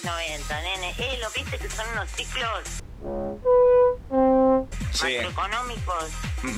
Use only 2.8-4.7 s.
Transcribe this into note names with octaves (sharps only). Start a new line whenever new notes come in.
C#2
B4
C4